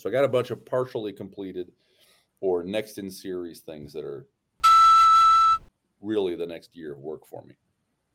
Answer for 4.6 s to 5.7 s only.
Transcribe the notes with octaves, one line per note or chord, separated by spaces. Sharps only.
E6